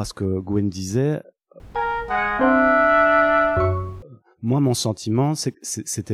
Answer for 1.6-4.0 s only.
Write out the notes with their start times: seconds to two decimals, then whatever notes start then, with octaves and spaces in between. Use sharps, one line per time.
1.76 A#4 G#5
2.09 G#3 F#5
2.39 C4 D4 C5 E5 F#5
3.57 F#2 C#6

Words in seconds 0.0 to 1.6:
à ce que Gwen disait,